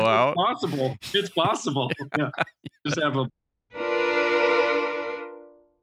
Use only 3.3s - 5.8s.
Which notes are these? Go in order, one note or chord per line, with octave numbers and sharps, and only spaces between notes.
D4 F4 A#4 B4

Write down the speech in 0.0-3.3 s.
It's out. possible it's possible yeah. just have a